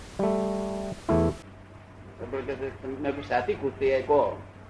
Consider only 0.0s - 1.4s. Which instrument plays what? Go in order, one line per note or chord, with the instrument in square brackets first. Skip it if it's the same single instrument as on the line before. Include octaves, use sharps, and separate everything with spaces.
[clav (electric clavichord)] G3 A3
E2 A3 E4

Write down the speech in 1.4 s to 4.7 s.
તો પેલો કહે મેં કીધું, ખુશ થઈ કહો.